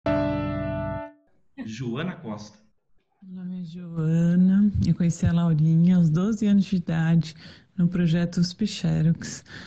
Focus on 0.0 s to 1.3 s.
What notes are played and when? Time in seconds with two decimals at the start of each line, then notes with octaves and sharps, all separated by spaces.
0.06 B1 G2 D3 D4 E5